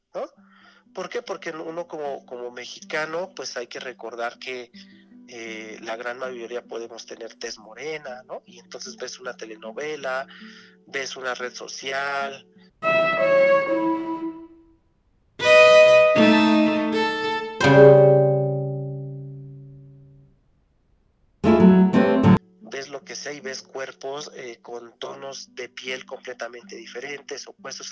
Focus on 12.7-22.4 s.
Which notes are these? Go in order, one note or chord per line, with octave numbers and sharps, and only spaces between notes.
E5
C#5
E4
B4 D#5
A3 D#4
A4
C#3 G3 C5
G#3 A3 E4 F4
F#3
A3 C4 E4 G4 B4 C#5
A2 D3 F3 F#3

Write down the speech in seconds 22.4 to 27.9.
ves lo que sea y ves cuerpos eh, con tonos de piel completamente diferentes, opuestos.